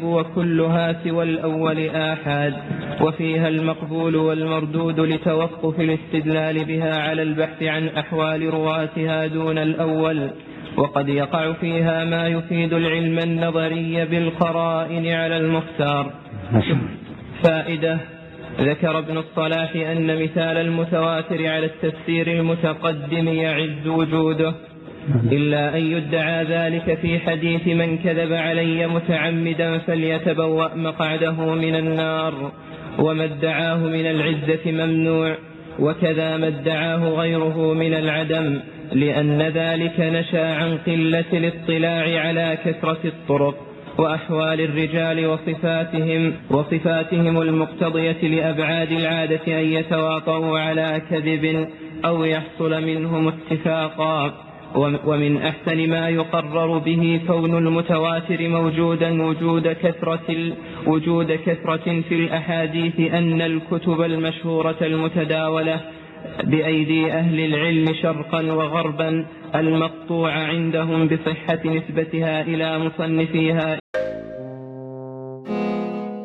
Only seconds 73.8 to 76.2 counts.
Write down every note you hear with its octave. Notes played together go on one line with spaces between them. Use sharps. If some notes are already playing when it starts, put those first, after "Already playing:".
A1 C5 D#5
C3
F3 G#3 B3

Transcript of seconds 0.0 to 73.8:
وكلها سوى الأول آحاد وفيها المقبول والمردود لتوقف الاستدلال بها على البحث عن أحوال رواتها دون الأول. وقد يقع فيها ما يفيد العلم النظري بالقرائن على المختار. فائدة ذكر ابن الصلاح أن مثال المتواتر على التفسير المتقدم يعز وجوده. إلا أن يدعى ذلك في حديث من كذب علي متعمدا فليتبوأ مقعده من النار. وما ادعاه من العزة ممنوع وكذا ما ادعاه غيره من العدم. لأن ذلك نشأ عن قلة الاطلاع على كثرة الطرق وأحوال الرجال وصفاتهم وصفاتهم المقتضية لأبعاد العادة أن يتواطؤوا على كذب أو يحصل منهم اتفاقا. ومن أحسن ما يقرر به كون المتواتر موجودا وجود كثرة وجود كثرة في الأحاديث أن الكتب المشهورة المتداولة بأيدي أهل العلم شرقا وغربا المقطوع عندهم بصحة نسبتها إلى مصنفيها